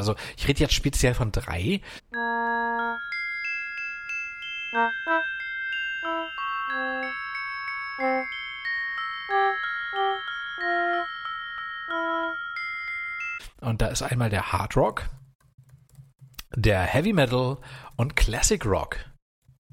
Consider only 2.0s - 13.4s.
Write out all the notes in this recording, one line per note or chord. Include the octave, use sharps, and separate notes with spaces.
A#3 G#6
G#6
F6
C7
E7
E7
E7
G7
A#3 G6
E4 G6
C7
F7
E4 E6
C#6
C4 G#6
C#7
C#7
C#7
C4 C7
G7
A#6
E6
G4 G#6
F6
G4 G7
F6
F4 A#6
E6
E6
E6
E4 F6
F6
C7
C7
E7